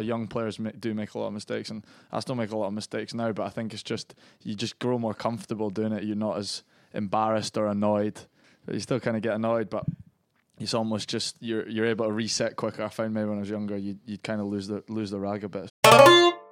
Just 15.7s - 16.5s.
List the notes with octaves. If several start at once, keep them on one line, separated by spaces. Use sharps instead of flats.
A3
A#3
C#4
F4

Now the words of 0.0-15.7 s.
young players ma- do make a lot of mistakes, and I still make a lot of mistakes now. But I think it's just you just grow more comfortable doing it. You're not as embarrassed or annoyed. You still kind of get annoyed, but it's almost just you're you're able to reset quicker. I found maybe when I was younger, you'd, you'd kind of lose the lose the rag a bit.